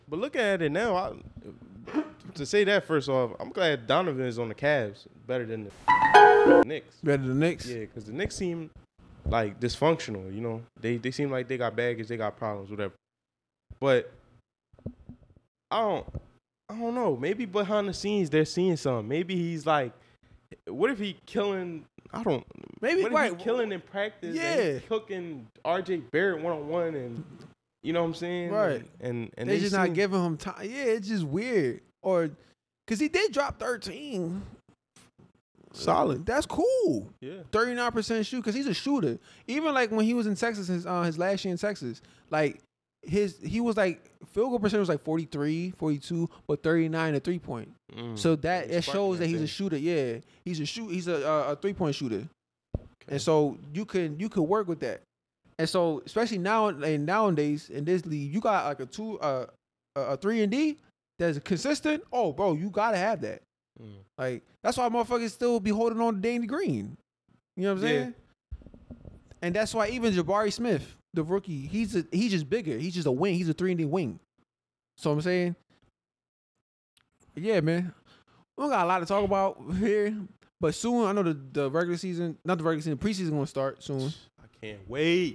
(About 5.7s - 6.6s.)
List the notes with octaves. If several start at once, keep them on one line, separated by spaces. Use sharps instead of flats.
A5 B5 B6
A5 A#6
G#4 A#4 F#5 G#5 B5 G6
D4 D#4 F4 B4 C5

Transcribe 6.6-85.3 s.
Knicks. Better than the Knicks. Yeah, because the Knicks seem like dysfunctional. You know, they they seem like they got baggage, they got problems, whatever. But I don't, I don't know. Maybe behind the scenes they're seeing something. Maybe he's like, what if he killing? I don't. Maybe what if right. he killing in practice? Yeah. and cooking R.J. Barrett one on one, and you know what I'm saying? Right. And and, and they, just not giving him time. Yeah, it's just weird. Or because he did drop 13. solid. That's cool. Yeah. 39% shoot because he's a shooter. Even like when he was in Texas, his uh, his last year in Texas, like his he was like field goal percentage was like 43, 42, but 39 at three point. Mm. So that it shows that he's a shooter. Yeah, he's a shoot. He's a a, a three point shooter, and so you can you can work with that. And so especially now and nowadays in this league, you got like a two uh a, a three and D that's consistent. Oh, bro, you gotta have that. Mm. Like that's why motherfuckers still be holding on to Danny Green. You know what I'm Yeah. saying? And that's why even Jabari Smith, the rookie, he's a, he's just bigger. He's just a wing. He's a three and D wing. So I'm saying, yeah, man. We don't got a lot to talk about here, but soon I know the, the regular season, not the regular season, preseason gonna start soon. I can't wait.